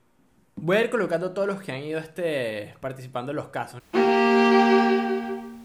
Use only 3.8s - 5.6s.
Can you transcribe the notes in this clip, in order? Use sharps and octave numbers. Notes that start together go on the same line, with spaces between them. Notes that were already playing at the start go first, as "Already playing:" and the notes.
A#3 G4